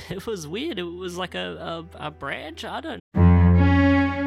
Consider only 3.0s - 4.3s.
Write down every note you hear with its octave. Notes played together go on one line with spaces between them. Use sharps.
F2
C#4